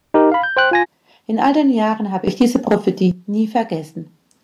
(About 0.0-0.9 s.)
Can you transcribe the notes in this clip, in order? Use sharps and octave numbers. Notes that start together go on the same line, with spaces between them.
D#4 G4 A#4
F5 B5
G6
C5 G5 F#6
F4 G#5 A#6